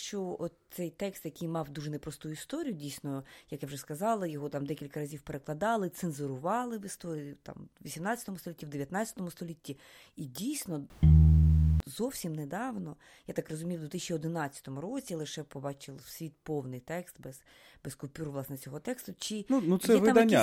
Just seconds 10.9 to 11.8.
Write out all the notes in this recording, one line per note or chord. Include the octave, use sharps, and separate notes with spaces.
D#2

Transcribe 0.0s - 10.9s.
що от цей текст, який мав дуже непросту історію, дійсно, як я вже сказала, його там декілька разів перекладали, цензурували в історії там в 18 столітті, в 19 столітті, і дійсно